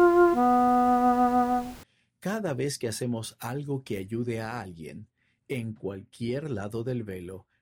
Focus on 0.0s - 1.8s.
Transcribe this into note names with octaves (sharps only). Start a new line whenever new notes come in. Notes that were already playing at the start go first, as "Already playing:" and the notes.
Already playing: F4
B3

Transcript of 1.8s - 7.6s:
Cada vez que hacemos algo que ayude a alguien, en cualquier lado del velo